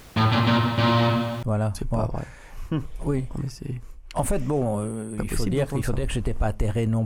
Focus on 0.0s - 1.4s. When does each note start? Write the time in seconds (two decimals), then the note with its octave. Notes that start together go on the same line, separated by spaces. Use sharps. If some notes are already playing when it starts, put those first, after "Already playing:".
0.17 A2
0.32 A#2
0.47 A#2
0.78 A#2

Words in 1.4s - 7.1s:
Voilà. C'est pas vrai. Oui. Mais c'est- En fait, bon, euh, il faut dire, il faut dire que j'étais pas atterré non